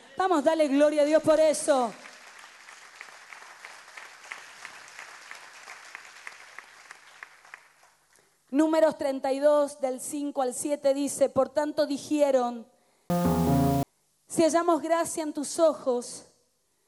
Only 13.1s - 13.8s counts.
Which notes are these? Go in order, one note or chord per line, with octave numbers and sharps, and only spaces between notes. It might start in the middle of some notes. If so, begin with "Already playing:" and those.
Already playing: F3
E2
C#3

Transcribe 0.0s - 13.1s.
Vamos, dale gloria a Dios por eso. Números 32 del 5 al 7 dice, por tanto dijeron,